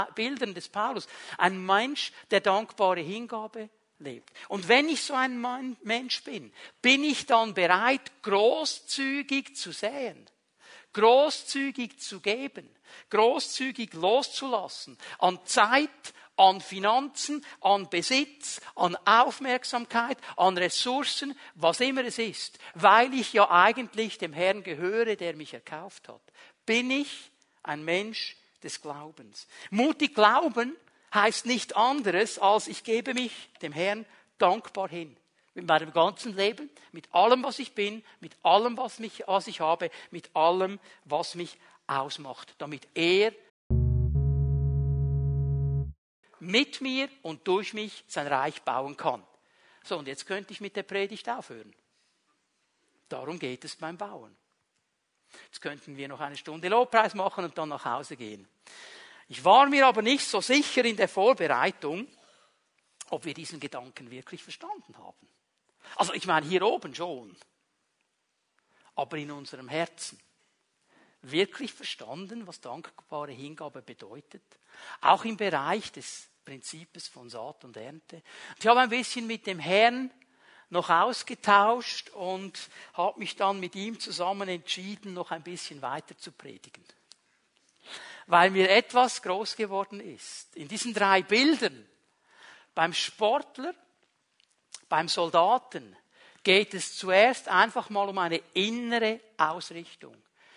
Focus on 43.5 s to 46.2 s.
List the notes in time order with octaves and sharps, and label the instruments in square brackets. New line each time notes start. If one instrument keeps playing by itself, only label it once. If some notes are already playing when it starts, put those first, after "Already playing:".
[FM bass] D2 [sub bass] B2
[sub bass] C#3